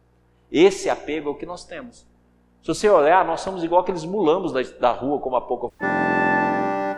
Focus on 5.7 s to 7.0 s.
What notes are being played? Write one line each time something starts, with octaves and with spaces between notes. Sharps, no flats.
F1 G3 D4 A5